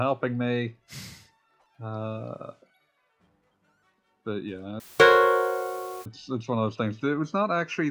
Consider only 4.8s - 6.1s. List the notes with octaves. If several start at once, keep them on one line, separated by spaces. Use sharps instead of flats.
F#4 A#4 C5 C#5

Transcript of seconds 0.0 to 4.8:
helping me. Uh, but yeah,